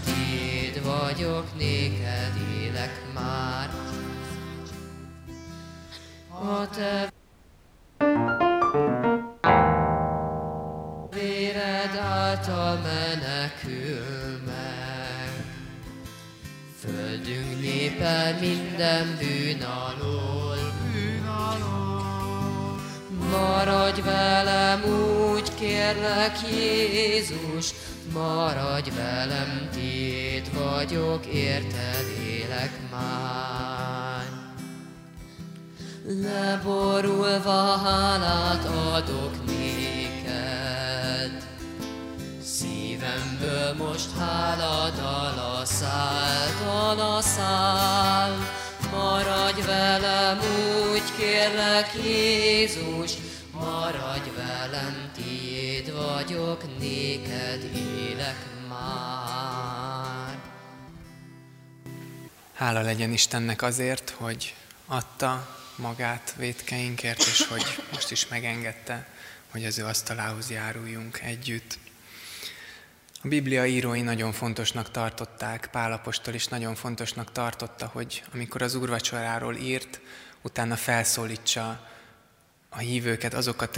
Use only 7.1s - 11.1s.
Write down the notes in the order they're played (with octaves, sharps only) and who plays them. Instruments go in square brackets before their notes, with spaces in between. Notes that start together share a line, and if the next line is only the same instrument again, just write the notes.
[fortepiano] D4
A#2
F6
F4
D6
D3
B2
A#3
[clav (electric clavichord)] D#2 G#2 E3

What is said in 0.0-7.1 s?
tiéd vagyok, néked élek már. A te